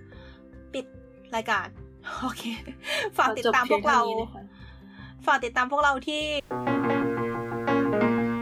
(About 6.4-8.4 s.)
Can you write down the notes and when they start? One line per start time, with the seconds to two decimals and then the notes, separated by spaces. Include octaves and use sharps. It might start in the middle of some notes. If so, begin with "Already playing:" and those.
6.51 B2
6.67 A#2 C#4
6.84 A#2
6.90 C#4
7.01 A#2
7.17 A#2
7.34 A#2
7.51 A#2
7.67 A#2 C#4
7.85 A#2
7.93 G#3
8.01 A#2 A#3
8.18 A#2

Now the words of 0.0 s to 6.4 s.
ปิดรายการโอเคฝากติดตามพวกเราฝากติดตามพวกเราที่